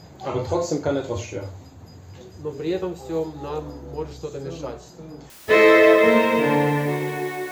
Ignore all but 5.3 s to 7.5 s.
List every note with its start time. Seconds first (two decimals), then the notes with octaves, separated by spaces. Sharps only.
5.48 E4 A4 C5 D#5 E5
5.98 A#3 A#4 C5
6.39 D3 D4
6.86 F#4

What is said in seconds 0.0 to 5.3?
Aber trotzdem kann etwas stören. Но при этом всем нам может что-то мешать.